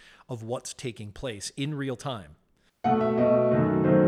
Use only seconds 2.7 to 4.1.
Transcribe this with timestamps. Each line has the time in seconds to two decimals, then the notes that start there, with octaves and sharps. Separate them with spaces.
2.84 B2 A3 F#5
3.01 E5
3.17 B2 A3 D#5
3.51 F#2 D#3 F#3 A3
3.84 D#3 F#3 A3 C5